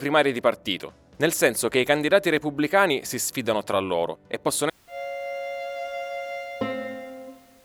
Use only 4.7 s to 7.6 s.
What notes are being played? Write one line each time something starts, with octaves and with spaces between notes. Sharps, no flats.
C#5 F5
C4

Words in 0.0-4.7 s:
primarie di partito, nel senso che i candidati repubblicani si sfidano tra loro e possono